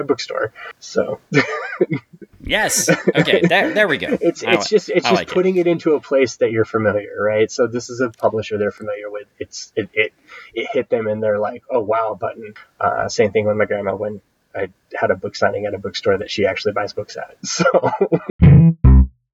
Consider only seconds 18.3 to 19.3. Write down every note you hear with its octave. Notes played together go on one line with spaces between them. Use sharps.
F2 C#3 E3
C2 C3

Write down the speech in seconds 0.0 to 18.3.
bookstore." So Yes. Okay. There, there we go. it's I it's just it's I just like putting it. into a place that you're familiar, right? So this is a publisher they're familiar with. It's it it, it hit them and they're like, oh wow, button. Uh, same thing with my grandma when I had a book signing at a bookstore that she actually buys books at. So.